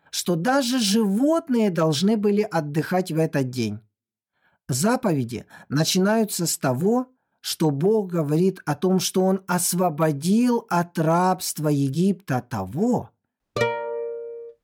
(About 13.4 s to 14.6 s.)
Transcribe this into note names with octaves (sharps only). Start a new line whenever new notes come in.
A#4 D5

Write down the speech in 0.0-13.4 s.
что даже животные должны были отдыхать в этот день. Заповеди начинаются с того, что Бог говорит о том, что Он освободил от рабства Египта того,